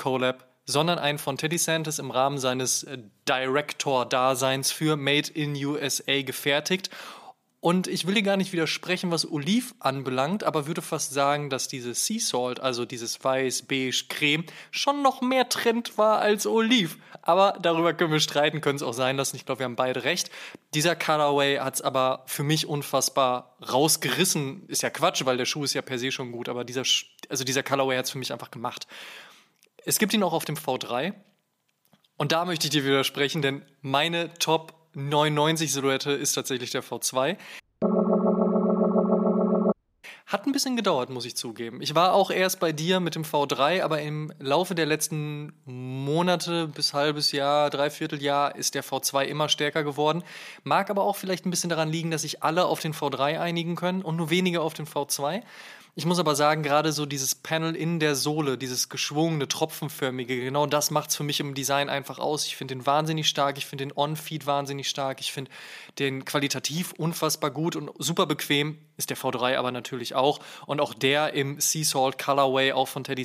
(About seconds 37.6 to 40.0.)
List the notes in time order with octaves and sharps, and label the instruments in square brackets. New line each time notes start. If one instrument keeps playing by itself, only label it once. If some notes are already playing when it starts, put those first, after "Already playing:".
[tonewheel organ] F#3 G#3 A3